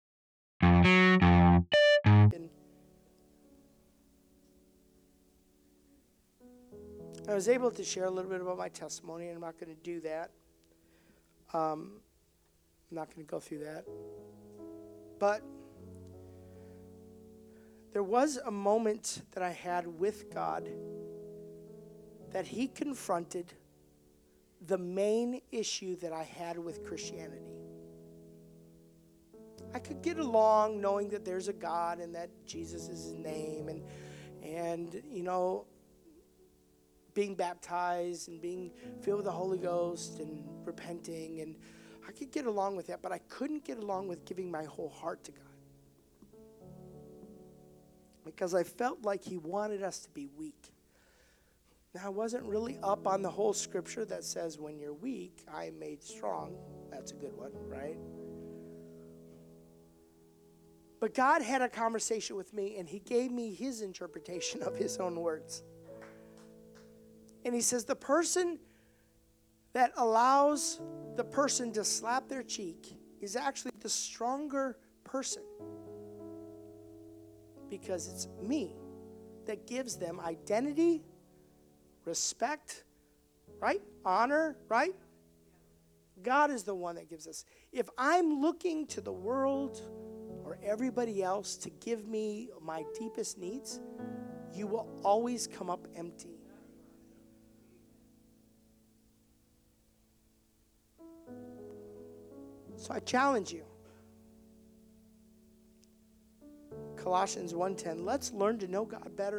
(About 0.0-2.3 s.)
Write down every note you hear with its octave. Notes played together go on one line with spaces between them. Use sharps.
F2
F#3
F2
D5
G#2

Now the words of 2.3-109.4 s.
and I was able to share a little bit about my testimony, and I'm not going to do that. Um, I'm not going to go through that, but there was a moment that I had with God that He confronted the main issue that I had with Christianity. I could get along knowing that there's a God and that Jesus is his name and and you know being baptized and being filled with the Holy Ghost and repenting and I could get along with that, but I couldn't get along with giving my whole heart to God. Because I felt like he wanted us to be weak. Now, I wasn't really up on the whole scripture that says, when you're weak, I am made strong. That's a good one, right? But God had a conversation with me, and He gave me His interpretation of His own words. And He says, The person that allows the person to slap their cheek is actually the stronger person because it's me that gives them identity respect, right? Honor, right? God is the one that gives us. If I'm looking to the world or everybody else to give me my deepest needs, you will always come up empty. So I challenge you. Colossians 1:10, let's learn to know God better